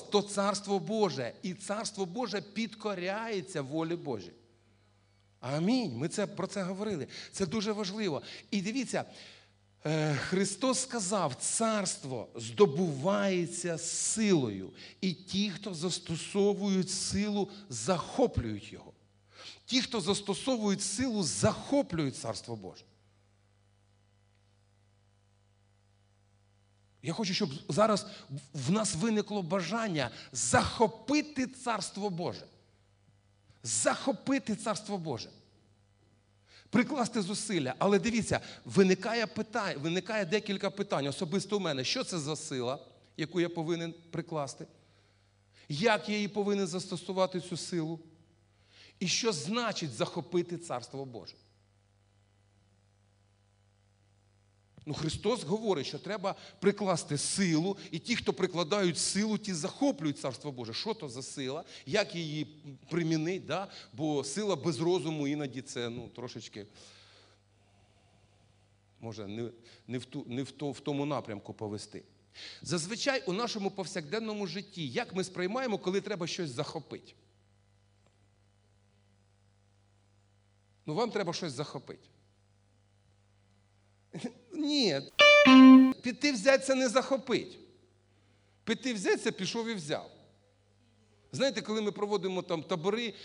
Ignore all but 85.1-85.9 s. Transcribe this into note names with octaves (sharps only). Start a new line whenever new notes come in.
D5
C4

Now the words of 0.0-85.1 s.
то Царство Боже. І Царство Боже підкоряється волі Божій. Амінь. Ми це, про це говорили. Це дуже важливо. І дивіться, е, Христос сказав, царство здобувається силою. І ті, хто застосовують силу, захоплюють його. Ті, хто застосовують силу, захоплюють Царство Боже. Я хочу, щоб зараз в нас виникло бажання захопити Царство Боже. Захопити Царство Боже. Прикласти зусилля. Але дивіться, виникає питання, виникає декілька питань. Особисто у мене, що це за сила, яку я повинен прикласти? Як я її повинен застосувати цю силу? І що значить захопити Царство Боже? Ну, Христос говорить, що треба прикласти силу, і ті, хто прикладають силу, ті захоплюють Царство Боже. Що то за сила? Як її примінить? Да? Бо сила без розуму іноді це ну, трошечки може не, не, в, ту, не в, то, в тому напрямку повести. Зазвичай у нашому повсякденному житті, як ми сприймаємо, коли треба щось захопити? Ну, вам треба щось захопити. Ні,